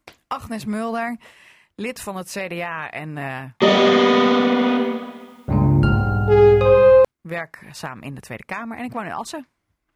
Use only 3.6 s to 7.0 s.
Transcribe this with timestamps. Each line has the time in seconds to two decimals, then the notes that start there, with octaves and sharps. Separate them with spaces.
3.62 G3 A#3 B3 D#5
5.48 C#2 G2 A#2
5.83 B1 G#2 G3 F6
6.28 G#4
6.61 C5 D#6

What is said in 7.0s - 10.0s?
werkzaam in de Tweede Kamer. En ik woon in Assen.